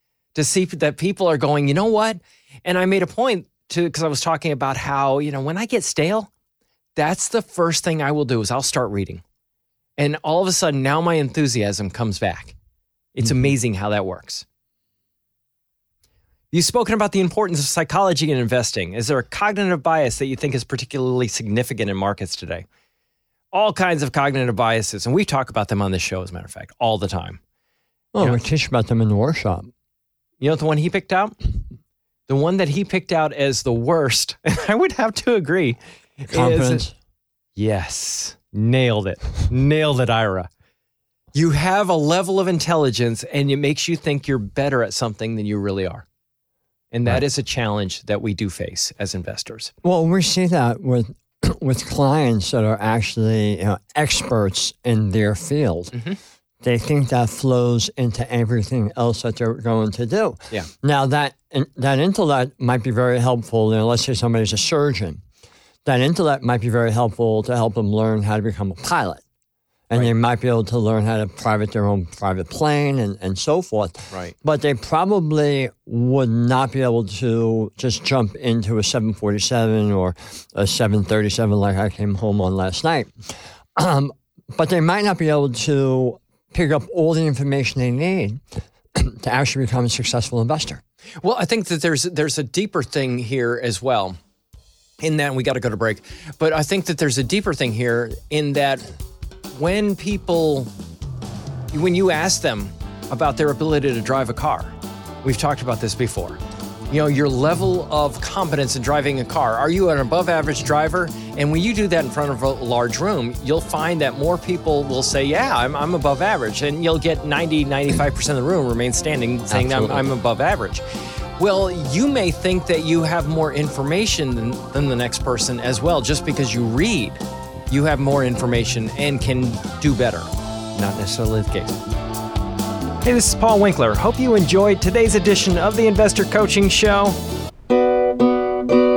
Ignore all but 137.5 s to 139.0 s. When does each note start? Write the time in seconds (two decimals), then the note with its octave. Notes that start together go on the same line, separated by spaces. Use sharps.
137.70 B3 F#4 B4 D5
138.19 B3 F#4 B4 D5
138.69 B3 F#4 B4 D5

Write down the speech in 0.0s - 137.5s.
to see that people are going, you know what? And I made a point to, because I was talking about how, you know, when I get stale, that's the first thing I will do is I'll start reading. And all of a sudden, now my enthusiasm comes back. It's mm-hmm. amazing how that works. You've spoken about the importance of psychology in investing. Is there a cognitive bias that you think is particularly significant in markets today? All kinds of cognitive biases, and we talk about them on this show, as a matter of fact, all the time. Oh, you know, we teach about them in the workshop. You know the one he picked out? The one that he picked out as the worst, and I would have to agree. Confidence. Is, yes. Nailed it. Nailed it, Ira. You have a level of intelligence and it makes you think you're better at something than you really are. And that right. is a challenge that we do face as investors. Well, we see that with with clients that are actually you know, experts in their field. Mm-hmm. They think that flows into everything else that they're going to do. Yeah. Now that that intellect might be very helpful. You know, let's say somebody's a surgeon that intellect might be very helpful to help them learn how to become a pilot. And right. they might be able to learn how to private their own private plane and, and so forth. Right. But they probably would not be able to just jump into a 747 or a 737 like I came home on last night. Um, but they might not be able to pick up all the information they need to actually become a successful investor. Well, I think that there's there's a deeper thing here as well in that we got to go to break. But I think that there's a deeper thing here in that when people, when you ask them about their ability to drive a car, we've talked about this before. You know, your level of competence in driving a car. Are you an above average driver? And when you do that in front of a large room, you'll find that more people will say, Yeah, I'm, I'm above average. And you'll get 90, 95% of the room remain standing saying, I'm, I'm above average. Well, you may think that you have more information than, than the next person as well, just because you read. You have more information and can do better. Not necessarily the case. Hey, this is Paul Winkler. Hope you enjoyed today's edition of the Investor Coaching Show.